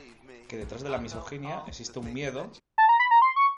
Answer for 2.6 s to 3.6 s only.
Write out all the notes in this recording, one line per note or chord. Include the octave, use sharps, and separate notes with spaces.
A5
A#5
B5
A#5
C6
C#6